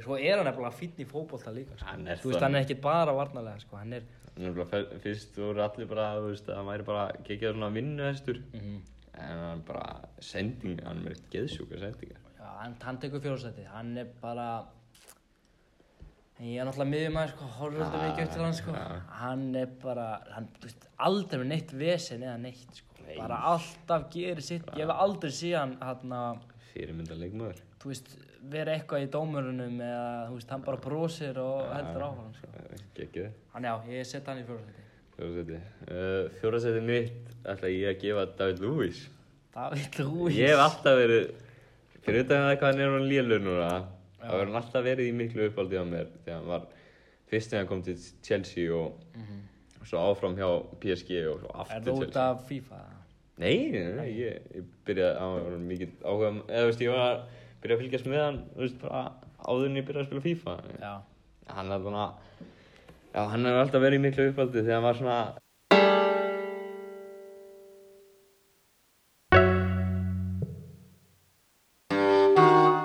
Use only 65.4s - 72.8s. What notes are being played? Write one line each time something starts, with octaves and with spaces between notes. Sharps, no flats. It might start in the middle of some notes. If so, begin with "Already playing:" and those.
G3 A3 G#4
F#2 F#4 C#5 E5
G2
D#3 F#4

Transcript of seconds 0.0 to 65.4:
Svo er hann nefnilega fínn í fótbolta líka sko. Hann er veist, það. hann er ekki bara varnarlega sko. hann er Nefnilega fyrst voru allir bara, veist, að hann væri bara gekkjað svona vinnuhestur. Mm En hann bara, sending, hann er með geðsjúka sendingar Já, hann, tekur fjórsæti, hann er bara en ég er náttúrulega miðjumæður sko, horfður alltaf mikið upp til hann sko. Já. hann er bara, hann, þú veist, aldrei með neitt vesen eða neitt sko. Nei. bara alltaf gerir sitt, ég hef aldrei síðan hann að, Fyrirmynda leikmaður þú veist, vera eitthvað í dómurunum eða, þú veist, hann bara brosir og heldur áfram sko. Gekkjað hann já, ég set hann í fjórsæti Fjóra seti mitt ætla ég að gefa David Lewis David Lewis Ég hef alltaf verið Fyrir utan það hvað hann er hann lélur núna. Það verður hann alltaf verið í miklu uppáldi á mér Þegar hann var Fyrst þegar hann kom til Chelsea og Mhm. Svo áfram hjá PSG og svo Er aftur það út Chelsea af FIFA? Nei, nei, nei, ég, ég byrjaði á mikið áhuga eða þú veist, ég var að byrja að fylgjast með hann þú veist, áður en ég byrjaði að spila FIFA Já, hann er svona já, hann hefur alltaf verið í miklu uppáldi þegar hann var svona